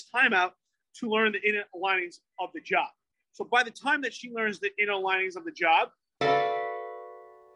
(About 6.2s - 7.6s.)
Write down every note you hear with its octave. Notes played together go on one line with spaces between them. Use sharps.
F#4 A4 B4 D5 F5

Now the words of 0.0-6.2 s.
time out to learn the inner linings of the job. So by the time that she learns the inner linings of the job,